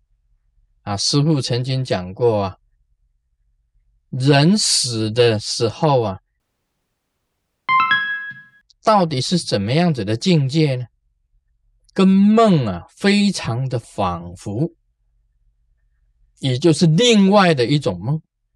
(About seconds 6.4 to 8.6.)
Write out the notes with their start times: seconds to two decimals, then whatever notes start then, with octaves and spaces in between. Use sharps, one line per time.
7.69 C6
7.80 E6
7.91 G#6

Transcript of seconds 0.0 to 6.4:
啊，师傅曾经讲过啊，人死的时候啊，